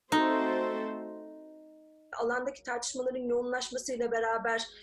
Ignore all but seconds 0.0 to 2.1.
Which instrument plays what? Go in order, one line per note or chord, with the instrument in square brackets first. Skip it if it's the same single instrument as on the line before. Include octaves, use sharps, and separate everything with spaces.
[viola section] A3 C4 F#4 A4 C5 [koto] D#4